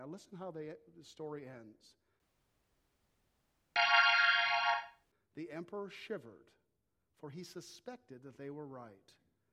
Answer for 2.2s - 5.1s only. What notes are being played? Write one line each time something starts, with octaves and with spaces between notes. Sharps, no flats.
F5 G#5 A#5 C#6 F6 G6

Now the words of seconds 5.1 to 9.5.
The emperor shivered, for he suspected that they were right.